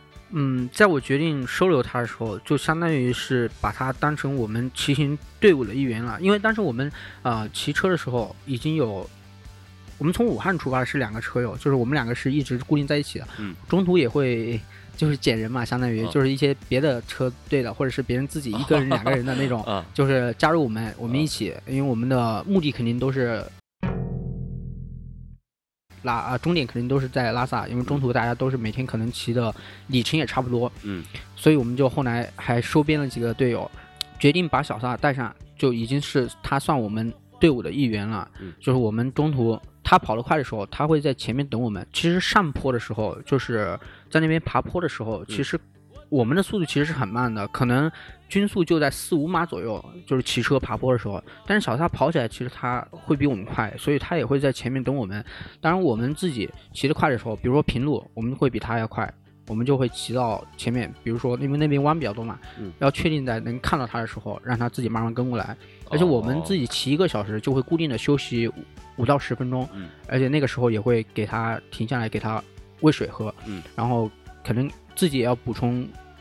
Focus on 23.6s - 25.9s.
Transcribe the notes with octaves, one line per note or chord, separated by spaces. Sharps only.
E1 C3 F#3